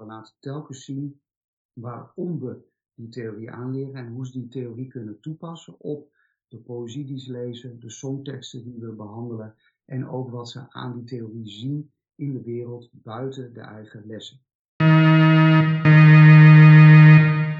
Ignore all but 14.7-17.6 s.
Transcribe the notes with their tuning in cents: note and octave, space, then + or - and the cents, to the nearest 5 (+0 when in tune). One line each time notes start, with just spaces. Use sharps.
D#3 +30
D#3 -15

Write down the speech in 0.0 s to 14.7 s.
we laten telkens zien waarom we die theorie aanleren en hoe ze die theorie kunnen toepassen op de poëzie die ze lezen, de songteksten die we behandelen en ook wat ze aan die theorie zien in de wereld buiten de eigen lessen.